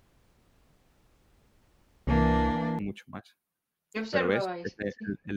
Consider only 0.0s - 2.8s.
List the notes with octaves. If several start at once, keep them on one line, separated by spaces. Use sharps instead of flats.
C2 E3 A#3 D4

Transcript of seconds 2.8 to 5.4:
mucho más. pero ves, el,